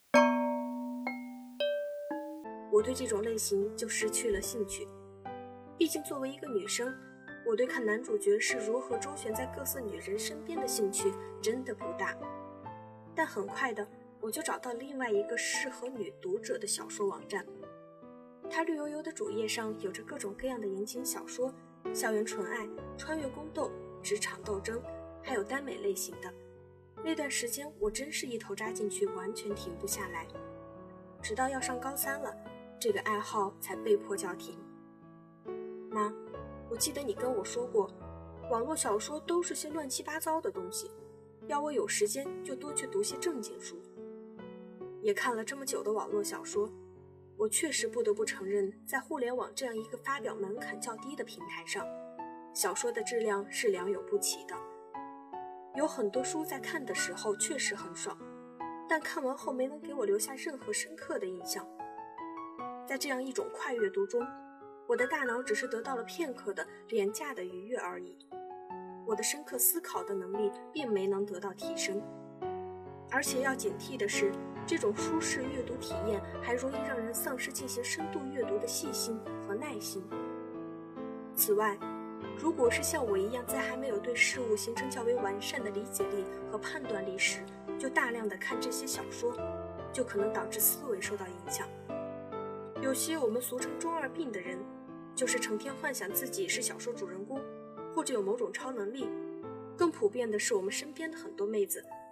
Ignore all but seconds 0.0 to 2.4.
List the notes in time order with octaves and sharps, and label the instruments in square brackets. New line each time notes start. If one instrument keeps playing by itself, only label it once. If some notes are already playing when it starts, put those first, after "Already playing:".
[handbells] B3 A#5 C#7 [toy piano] D5 C#6
[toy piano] G5
[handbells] D5
[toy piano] D#4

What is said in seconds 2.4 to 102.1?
我对这种类型就失去了兴趣。毕竟作为一个女生，我对看男主角是如何周旋在各色女人身边的兴趣真的不大。但很快的，我就找到另外一个适合女读者的小说网站。它绿油油的主页上有着各种各样的言情小说、校园纯爱、穿越宫斗、职场斗争，还有耽美类型的。那段时间，我真是一头扎进去，完全停不下来。直到要上高三了，这个爱好才被迫叫停。妈，我记得你跟我说过，网络小说都是些乱七八糟的东西。要我有时间就多去读些正经书。也看了这么久的网络小说，我确实不得不承认，在互联网这样一个发表门槛较低的平台上，小说的质量是良莠不齐的。有很多书在看的时候确实很爽，但看完后没能给我留下任何深刻的印象。在这样一种快阅读中，我的大脑只是得到了片刻的廉价的愉悦而已。我的深刻思考的能力并没能得到提升，而且要警惕的是，这种舒适阅读体验还容易让人丧失进行深度阅读的细心和耐心。此外，如果是像我一样在还没有对事物形成较为完善的理解力和判断力时，就大量的看这些小说，就可能导致思维受到影响。有些我们俗称中二病的人，就是成天幻想自己是小说主人公。或者有某种超能力，更普遍的是，我们身边的很多妹子，